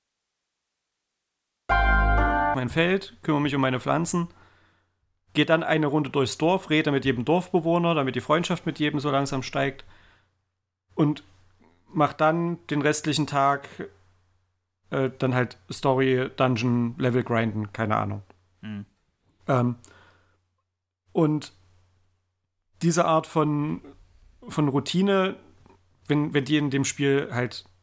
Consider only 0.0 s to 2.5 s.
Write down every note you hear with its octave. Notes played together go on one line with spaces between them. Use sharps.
G#1 F5 G5 C6
D4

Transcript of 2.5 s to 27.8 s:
mein Feld, kümmere mich um meine Pflanzen geht dann eine Runde durchs Dorf, rede mit jedem Dorfbewohner, damit die Freundschaft mit jedem so langsam steigt. Und macht dann den restlichen Tag äh, dann halt Story, Dungeon, Level grinden, keine Ahnung. Mhm. Ähm, und diese Art von, von Routine, wenn, wenn die in dem Spiel halt